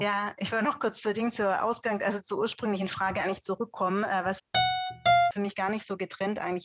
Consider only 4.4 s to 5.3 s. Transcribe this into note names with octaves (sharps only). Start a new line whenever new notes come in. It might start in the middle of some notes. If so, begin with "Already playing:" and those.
F#5
F5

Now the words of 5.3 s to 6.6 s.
für mich gar nicht so getrennt eigentlich